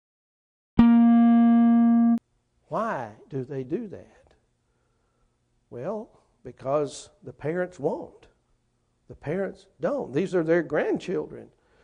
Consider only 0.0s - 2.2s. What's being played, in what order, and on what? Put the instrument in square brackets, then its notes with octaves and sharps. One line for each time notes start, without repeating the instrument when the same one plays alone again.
[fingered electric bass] A#3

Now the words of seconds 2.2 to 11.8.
Why do they do that? Well, because the parents won't. The parents don't. These are their grandchildren.